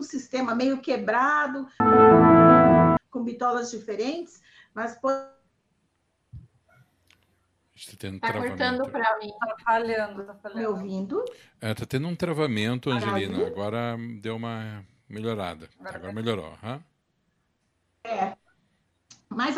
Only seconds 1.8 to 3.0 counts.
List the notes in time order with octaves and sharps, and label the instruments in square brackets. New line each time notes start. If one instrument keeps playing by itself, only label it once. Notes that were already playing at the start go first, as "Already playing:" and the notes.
Already playing: [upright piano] A2 B3 [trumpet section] A4
[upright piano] B3
[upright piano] E3 [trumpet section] E4
[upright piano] E3
B3
E3